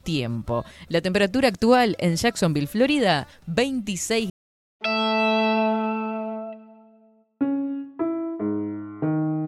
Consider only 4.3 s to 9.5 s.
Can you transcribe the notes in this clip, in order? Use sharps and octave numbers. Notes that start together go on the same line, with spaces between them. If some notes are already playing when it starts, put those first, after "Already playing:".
A3 E5
C#4
E4
G#2
D#3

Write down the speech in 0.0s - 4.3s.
tiempo. La temperatura actual en Jacksonville, Florida, 26